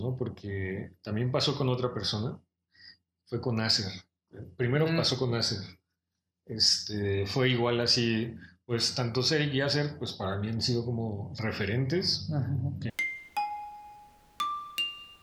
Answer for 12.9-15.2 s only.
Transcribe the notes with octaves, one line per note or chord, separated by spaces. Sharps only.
C7
G#5
D6
F7